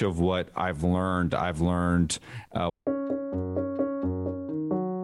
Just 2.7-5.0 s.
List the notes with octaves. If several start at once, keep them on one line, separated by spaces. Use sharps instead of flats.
C#4
C#4
F#2
C#4
C#4
F#2
C#4
D#3
F#3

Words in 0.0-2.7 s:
of what I've learned, I've learned uh,